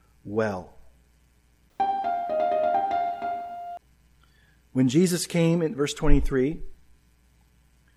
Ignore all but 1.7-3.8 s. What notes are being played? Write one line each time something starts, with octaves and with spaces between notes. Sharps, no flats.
G5
F5
D#5
F5
D#5
F5
G5
F5
F5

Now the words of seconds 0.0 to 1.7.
well.